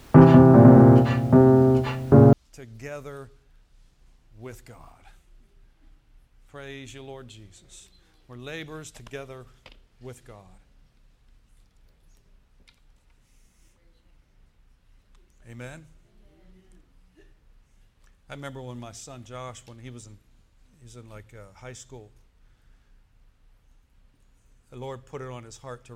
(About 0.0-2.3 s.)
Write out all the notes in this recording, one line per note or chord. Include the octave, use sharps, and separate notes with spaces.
C3 E3
C3
A#2
C3
A#2
C3
A#2 C#3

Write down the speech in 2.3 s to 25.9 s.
together with God. Praise you, Lord Jesus. We're laborers together with God. Amen. I remember when my son Josh, when he was in, he's in like uh, high school. The Lord put it on his heart to